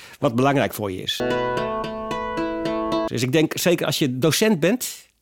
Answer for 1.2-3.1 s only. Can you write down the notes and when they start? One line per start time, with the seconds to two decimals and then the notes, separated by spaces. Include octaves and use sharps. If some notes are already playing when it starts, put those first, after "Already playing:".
Already playing: B2 A3 E4
1.30 B4
1.57 A3
1.84 A3
2.11 B4
2.37 E4
2.65 A3
2.92 E4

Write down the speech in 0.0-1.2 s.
wat belangrijk voor je is.